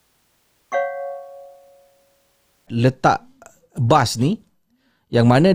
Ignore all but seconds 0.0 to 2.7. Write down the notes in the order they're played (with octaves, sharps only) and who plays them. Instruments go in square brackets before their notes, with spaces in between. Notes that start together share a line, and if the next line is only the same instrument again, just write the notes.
[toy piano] C#5 F5 F#5 C#6